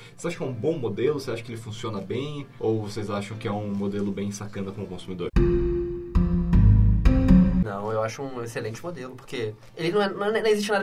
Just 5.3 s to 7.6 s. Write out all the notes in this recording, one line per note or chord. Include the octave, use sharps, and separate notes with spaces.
F4
F3
G#1
C4
F#3